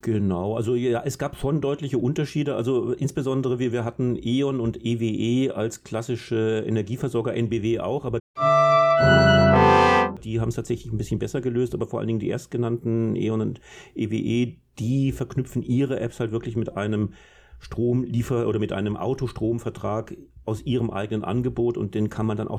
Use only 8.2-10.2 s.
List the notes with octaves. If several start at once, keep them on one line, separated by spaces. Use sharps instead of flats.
D3 E5 D6
F2 C#3 G3 F#6
B3 G4 A4 C5